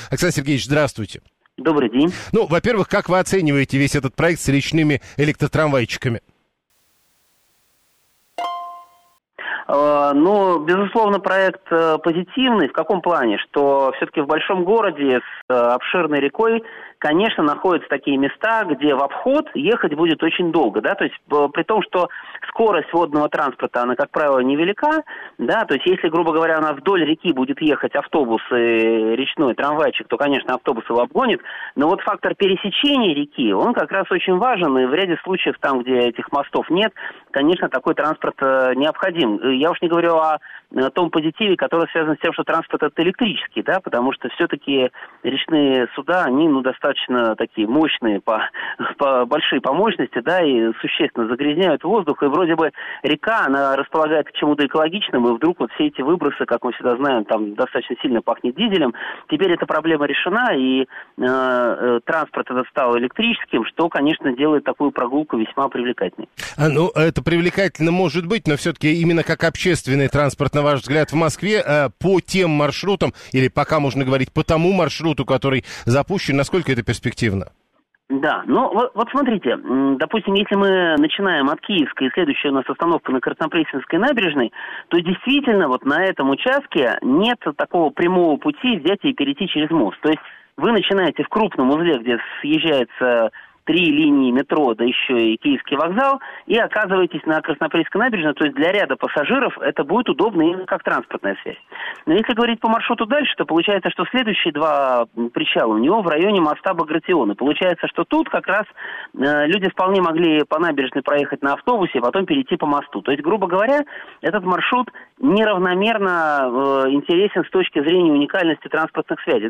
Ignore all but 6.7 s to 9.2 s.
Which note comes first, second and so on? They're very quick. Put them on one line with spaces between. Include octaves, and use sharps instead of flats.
F5 B5 C6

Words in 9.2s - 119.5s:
Э, ну, безусловно, проект э, позитивный. В каком плане? Что все-таки в большом городе с э, обширной рекой, конечно, находятся такие места, где в обход ехать будет очень долго, да, то есть при том, что скорость водного транспорта, она, как правило, невелика, да, то есть если, грубо говоря, у нас вдоль реки будет ехать автобус и речной трамвайчик, то, конечно, автобус его обгонит, но вот фактор пересечения реки, он как раз очень важен, и в ряде случаев там, где этих мостов нет, конечно, такой транспорт необходим. Я уж не говорю о том позитиве, который связан с тем, что транспорт это электрический, да, потому что все-таки речные суда, они, ну, достаточно такие мощные, по, по, большие по мощности, да, и существенно загрязняют воздух, и вроде бы река, она располагает к чему-то экологичному, и вдруг вот все эти выбросы, как мы всегда знаем, там достаточно сильно пахнет дизелем, теперь эта проблема решена, и э, э, транспорт этот стал электрическим, что, конечно, делает такую прогулку весьма привлекательной. А, ну, это привлекательно может быть, но все-таки именно как общественный транспорт, на ваш взгляд, в Москве э, по тем маршрутам, или пока можно говорить по тому маршруту, который запущен, насколько это перспективно? Да, ну вот, вот смотрите, допустим, если мы начинаем от Киевской, и следующая у нас остановка на Краснопресненской набережной, то действительно вот на этом участке нет такого прямого пути взять и перейти через мост. То есть вы начинаете в крупном узле, где съезжается три линии метро, да еще и Киевский вокзал, и оказываетесь на Краснопольской набережной, то есть для ряда пассажиров это будет удобно именно как транспортная связь. Но если говорить по маршруту дальше, то получается, что следующие два причала у него в районе моста Багратиона. Получается, что тут как раз э, люди вполне могли по набережной проехать на автобусе, а потом перейти по мосту. То есть, грубо говоря, этот маршрут неравномерно э, интересен с точки зрения уникальности транспортных связей.